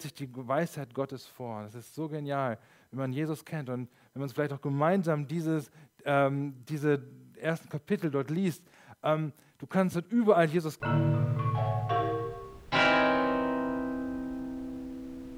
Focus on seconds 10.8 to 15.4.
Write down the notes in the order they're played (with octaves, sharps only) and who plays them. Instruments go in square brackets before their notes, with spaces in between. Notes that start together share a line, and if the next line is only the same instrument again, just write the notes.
[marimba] A2 D3 D#3 A#3 E4
B2
A2 C#6
C#5 E5 F#5 G#5
E4 G4 A#4 F5 C#6
[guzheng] E3 C4 D#4 A#4 B4 C#5